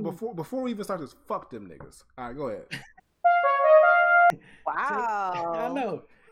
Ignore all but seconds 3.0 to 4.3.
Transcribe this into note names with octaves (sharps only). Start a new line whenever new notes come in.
F5
C#5
D#5
F5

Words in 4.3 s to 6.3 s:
Wow. I know.